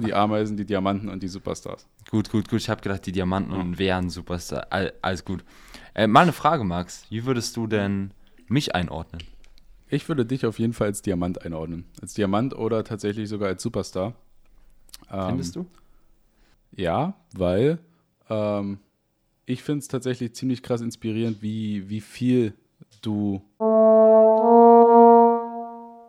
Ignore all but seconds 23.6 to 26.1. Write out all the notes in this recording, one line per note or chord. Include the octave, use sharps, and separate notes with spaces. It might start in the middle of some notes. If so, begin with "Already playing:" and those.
Already playing: A3
A#3
A#3